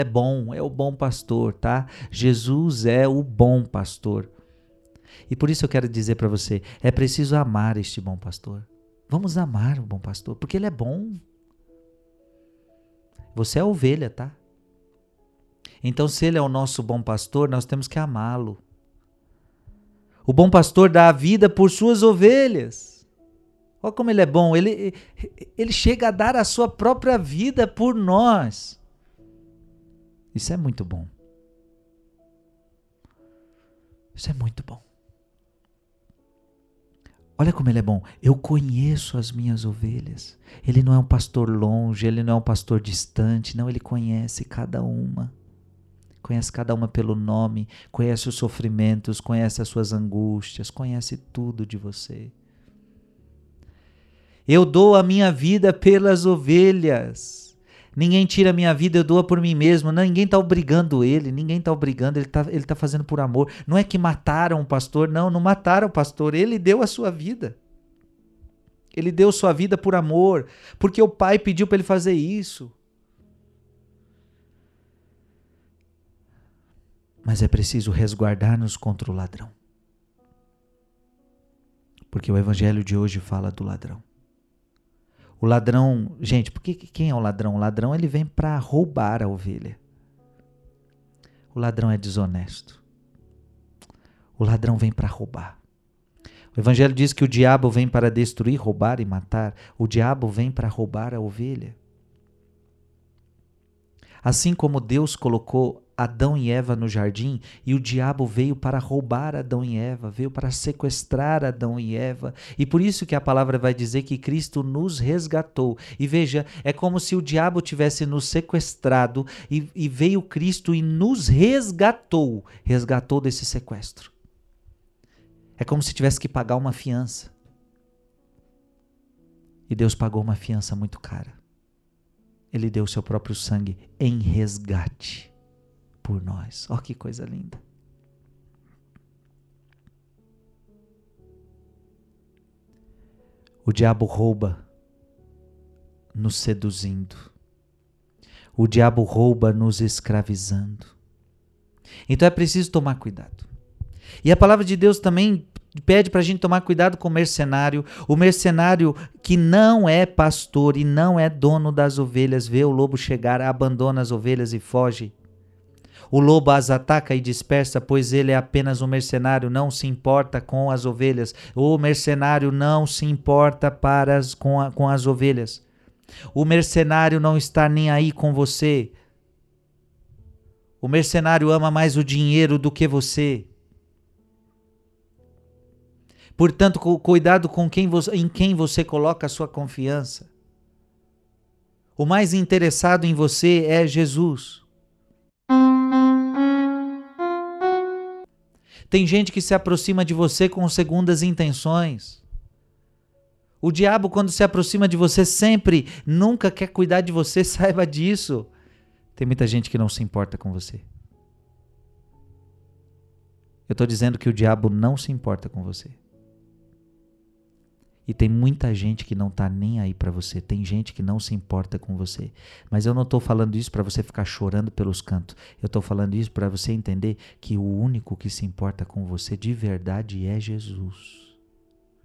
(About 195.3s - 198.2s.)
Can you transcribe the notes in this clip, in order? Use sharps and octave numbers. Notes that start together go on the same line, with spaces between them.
C4
C4
C#4
F4
F#4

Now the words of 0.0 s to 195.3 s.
é bom, é o bom pastor, tá? Jesus é o bom pastor. E por isso eu quero dizer para você, é preciso amar este bom pastor. Vamos amar o bom pastor, porque ele é bom. Você é ovelha, tá? Então, se ele é o nosso bom pastor, nós temos que amá-lo. O bom pastor dá a vida por suas ovelhas. Olha como ele é bom. Ele, ele chega a dar a sua própria vida por nós. Isso é muito bom. Isso é muito bom. Olha como ele é bom. Eu conheço as minhas ovelhas. Ele não é um pastor longe, ele não é um pastor distante. Não, ele conhece cada uma. Conhece cada uma pelo nome, conhece os sofrimentos, conhece as suas angústias, conhece tudo de você. Eu dou a minha vida pelas ovelhas. Ninguém tira a minha vida, eu dou por mim mesmo. Não, ninguém está obrigando ele, ninguém está obrigando, ele está ele tá fazendo por amor. Não é que mataram o pastor, não, não mataram o pastor, ele deu a sua vida. Ele deu sua vida por amor, porque o pai pediu para ele fazer isso. Mas é preciso resguardar-nos contra o ladrão. Porque o evangelho de hoje fala do ladrão. O ladrão, gente, porque quem é o ladrão? O ladrão ele vem para roubar a ovelha. O ladrão é desonesto. O ladrão vem para roubar. O evangelho diz que o diabo vem para destruir, roubar e matar. O diabo vem para roubar a ovelha. Assim como Deus colocou Adão e Eva no jardim e o diabo veio para roubar Adão e Eva, veio para sequestrar Adão e Eva. E por isso que a palavra vai dizer que Cristo nos resgatou. E veja, é como se o diabo tivesse nos sequestrado e, e veio Cristo e nos resgatou resgatou desse sequestro. É como se tivesse que pagar uma fiança. E Deus pagou uma fiança muito cara. Ele deu o seu próprio sangue em resgate por nós. Oh, que coisa linda. O diabo rouba nos seduzindo. O diabo rouba nos escravizando. Então é preciso tomar cuidado. E a palavra de Deus também pede para a gente tomar cuidado com o mercenário. O mercenário que não é pastor e não é dono das ovelhas, vê o lobo chegar, abandona as ovelhas e foge. O lobo as ataca e dispersa, pois ele é apenas um mercenário, não se importa com as ovelhas. O mercenário não se importa para as, com, a, com as ovelhas. O mercenário não está nem aí com você. O mercenário ama mais o dinheiro do que você. Portanto, cuidado com quem você, em quem você coloca a sua confiança. O mais interessado em você é Jesus.